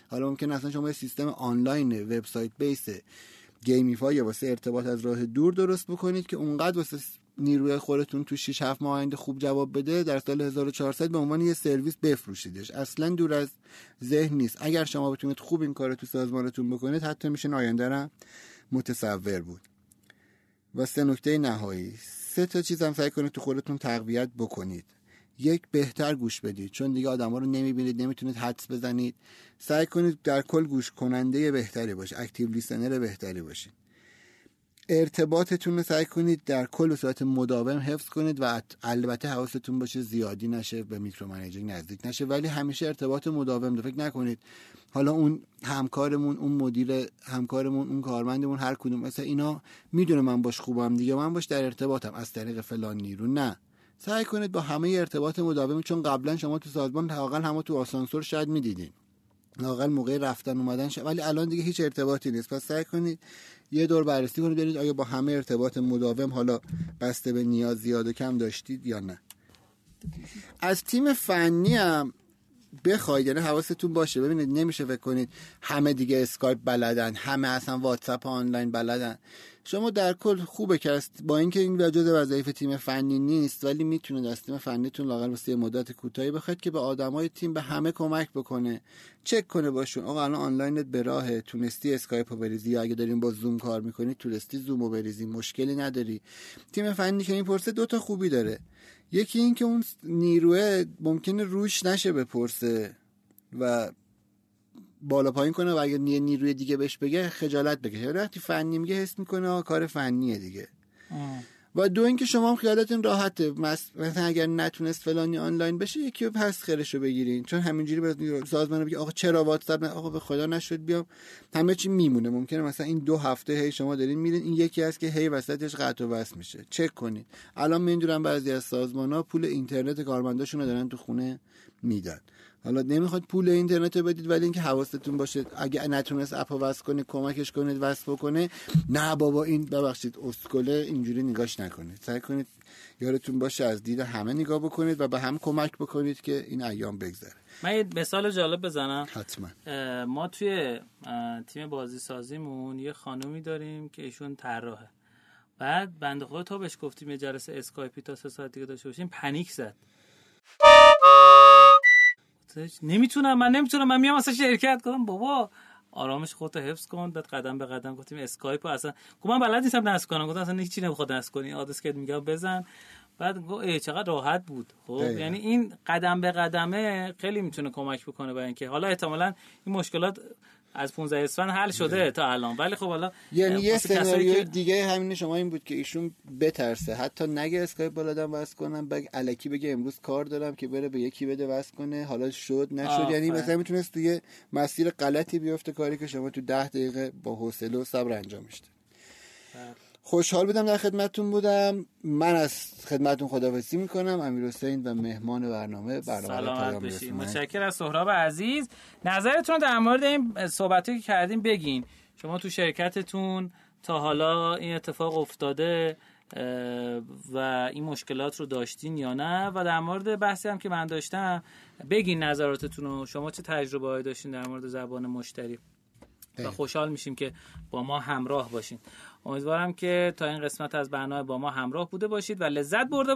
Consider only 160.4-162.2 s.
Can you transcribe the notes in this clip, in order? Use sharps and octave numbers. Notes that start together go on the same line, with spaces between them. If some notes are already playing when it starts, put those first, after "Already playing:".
D5 D#5 A#5
C#5 D#6
B6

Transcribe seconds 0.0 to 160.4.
حالا ممکن اصلا شما یه سیستم آنلاین website base gamify واسه ارتباط از راه دور درست بکنید که اونقدر واسه نیروی خودتون تو 6 7 ماه آینده خوب جواب بده در سال 1400 به عنوان یه سرویس بفروشیدش. اصلا دور از ذهن نیست. اگر شما بتونید خوب این کار تو سازمانتون بکنید حتی میشه آینده را متصور بود. و سه نکته نهایی. سه تا چیز هم سعی کنید تو خودتون تقویت بکنید. یک بهتر گوش بدید. چون دیگه آدما رو نمی‌بینید نمی‌تونید حدس بزنید. سعی کنید در کل گوش کننده بهتری باشید اکتیو لیسنر بهتری باشید ارتباطتون رو سعی کنید در کل صورت مداوم حفظ کنید و البته حواستون باشه زیادی نشه به میکرو نزدیک نشه ولی همیشه ارتباط مداوم رو فکر نکنید حالا اون همکارمون اون مدیر همکارمون اون کارمندمون هر کدوم مثلا اینا می‌دونه من باش خوبم دیگه من باش در ارتباطم. از طریق فلان نیرو. نه. سعی کنید با همه ارتباط مداوم چون قبلا شما تو سازمان واقعا هم تو آسانسور شاید می‌دیدین. لاقل موقع رفتن اومدن شد ولی الان دیگه هیچ ارتباطی نیست. پس سعی کنید یه دور بررسی کنید ببینید آیا با همه ارتباط مداوم حالا بسته به نیاز زیاد و کم داشتید یا نه. از تیم فنی هم بخواید یعنی حواستون باشه. ببینید نمیشه فکر کنید همه دیگه اسکایپ بلدن همه اصلا واتساپ آنلاین بلدن. شما در کل خوبه که است با اینکه این وجود وظایف تیم فنی نیست ولی می‌تونه از تیم فنیتون لاقل واسه مدت کوتاهی بخواید که به آدمای تیم به همه کمک بکنه. چک کنه باشون. آقا الان آنلاینت به راه تونستی اسکایپ رو بریزی؟ یا اگه داریم با زوم کار می‌کنی تونستی زوم رو بریزی؟ مشکلی نداری. تیم فنی که این پرسه دو تا خوبی داره. یکی این که اون نیروه ممکنه روش نشه بپرسه و بالا پایین کنه و اگر نیروی دیگه بهش بگه خجالت بگه وقتی فنی میگه حس می‌کنه کار فنیه دیگه. و دو اینکه شما هم خیالتون راحته. مثلا اگر نتونست فلانی آنلاین بشه یکی پس خیرش رو بگیرین. چون همینجوری به سازمان بگی آقا چرا واتساپ آقا به خدا نشد بیام. همه چی میمونه. ممکنه مثلا این دو هفته هی شما دارین میرین این یکی هست که هی وسطش قطع و وصل میشه. چک کنید الان می‌دونم بعضی از سازمان ها پول اینترنت کارمنداشون رو دارن تو خونه میدن. حالا نمی‌خواد پول اینترنت رو بدید ولی اینکه حواستون باشه اگه نتونست اپ وصل کنید کمکش کنید وصل بکنه نه بابا این ببخشید اسکله اینجوری نگاش نکنید. سعی کنید یارتون باشه از دید همه نگاه بکنید و به هم کمک بکنید که این ایام بگذره. من یه مثال جالب بزنم. حتما. ما توی تیم بازی سازیمون یه خانومی داریم که ایشون طراحه. بعد بنده خدا تا بهش گفتیم یه جلسه اسکایپی تا سه ساعت دیگه داشته باشیم panic زد.